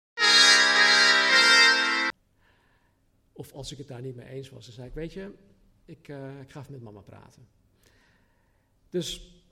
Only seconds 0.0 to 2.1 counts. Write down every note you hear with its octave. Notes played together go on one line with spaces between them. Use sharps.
G3 C4 E4 G4 G#4 A#4
G#4 A#4
A3 C4 E4 A#4 C5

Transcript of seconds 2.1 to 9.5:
Of als ik het daar niet mee eens was, dan zei ik, weet je, ik, uh, ik ga even met mama praten. Dus